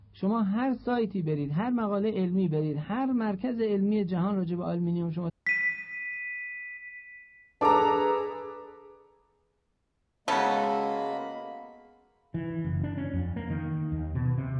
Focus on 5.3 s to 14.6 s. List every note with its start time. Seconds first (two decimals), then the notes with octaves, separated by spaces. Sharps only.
5.47 B6 D#7
7.61 D4 G#4 A4 B4 A5 A#5 D6
10.28 C#3 G#3 A#3 B3 F#4 A4 B5
12.34 E3
12.64 F#1
12.83 D4
12.97 C#4
13.13 F2
13.36 A#3
13.50 D#3
13.92 D#2
14.15 B2
14.38 C3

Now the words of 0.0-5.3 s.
شما هر سایتی برید هر مقاله علمی برید هر مرکز علمی جهان راجع به آلومینیوم شما